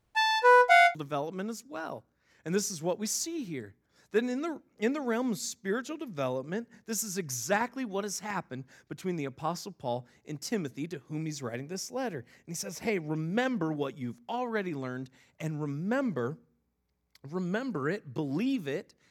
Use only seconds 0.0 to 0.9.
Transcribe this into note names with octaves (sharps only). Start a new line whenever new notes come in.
A5
B4
F5 F#5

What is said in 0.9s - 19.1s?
development as well. And this is what we see here. Then in the in the realm of spiritual development, this is exactly what has happened between the apostle Paul and Timothy to whom he's writing this letter. And he says, "Hey, remember what you've already learned and remember remember it, believe it,